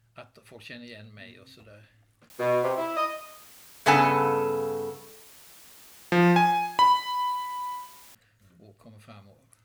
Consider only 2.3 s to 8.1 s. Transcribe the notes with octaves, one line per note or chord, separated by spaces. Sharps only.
B2
C3
E4
D#5
G2 C#3 B3 A4 G#5 A5
F3
G#5
B5